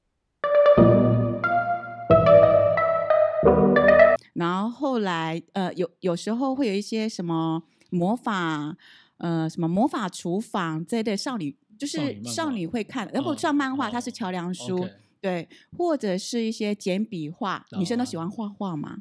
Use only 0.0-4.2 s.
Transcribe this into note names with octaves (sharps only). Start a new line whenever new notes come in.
D5
D5
D5
B1 A#2 G3 B3 D#5
F5
A#1 G#2 E3 E5
D5
D#5
E5
D#5
D#2 D#3 G3 B3
D5
D#5
E5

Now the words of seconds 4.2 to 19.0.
然后后来呃有有时候会有一些什么魔法呃什么魔法厨房这一类少女，就是少女会看，然后上漫画，它是桥梁书。对，或者是一些简笔画，女生都喜欢画画嘛。